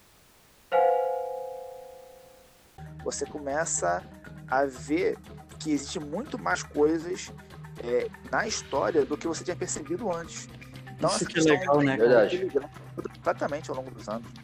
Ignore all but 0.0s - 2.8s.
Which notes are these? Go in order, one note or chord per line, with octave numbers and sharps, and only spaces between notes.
B4 C5 F5 F#5 G#5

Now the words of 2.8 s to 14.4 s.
você começa a ver que existe muito mais coisas é, na história do que você tinha percebido antes. Então, Isso que é legal, né, equilibrado completamente ao longo dos anos.